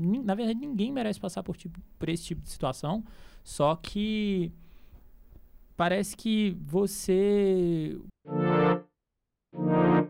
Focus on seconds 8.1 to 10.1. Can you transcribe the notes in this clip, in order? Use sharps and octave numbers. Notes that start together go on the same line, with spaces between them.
D3 F3 A#3 D4 A4
D3 F3 A#3 D#4